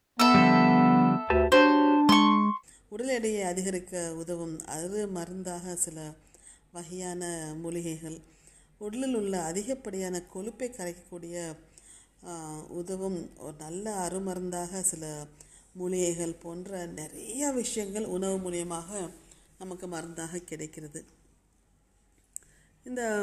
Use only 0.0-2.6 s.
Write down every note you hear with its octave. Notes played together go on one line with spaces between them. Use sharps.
B3 A4 E5
D3 F3 G3
D2 G4 B4 A5
D4 F#4 G4 C5 C#5
G#3 C6 C#6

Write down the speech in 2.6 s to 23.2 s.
உடல் எடையை அதிகரிக்க உதவும் அது மருந்தாக சில வகையான மூலிகைகள். உடலில் உள்ள அதிகப்படியான கொழுப்பை கரைக்கக்கூடிய உதவும் ஒரு நல்ல அருமருந்தாக சில மூலிகைகள் போன்ற நிறைய விஷயங்கள் உணவு மூலியமாக நமக்கு மருந்தாக கிடைக்கிறது. இந்த